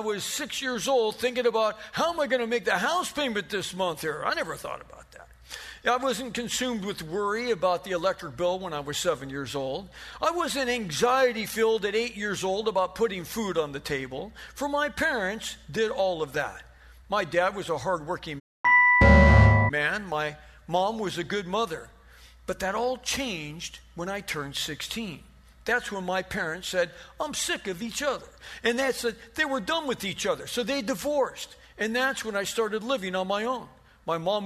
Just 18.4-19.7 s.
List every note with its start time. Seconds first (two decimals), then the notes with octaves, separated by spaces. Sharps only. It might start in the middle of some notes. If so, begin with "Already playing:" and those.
18.64 B5 B6
19.01 D2 F#3 G3 A#3
19.28 D#2 G#2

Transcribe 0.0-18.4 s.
was six years old thinking about how am I going to make the house payment this month here. I never thought about that. I wasn't consumed with worry about the electric bill when I was seven years old. I wasn't anxiety filled at eight years old about putting food on the table. For my parents did all of that. My dad was a hardworking